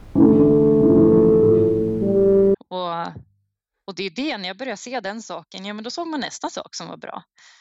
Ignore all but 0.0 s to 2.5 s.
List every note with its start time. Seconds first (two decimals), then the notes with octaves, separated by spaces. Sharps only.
0.15 E3
0.20 D3 A3
0.81 E3
0.88 F3
0.97 E3
1.42 A2
2.02 G3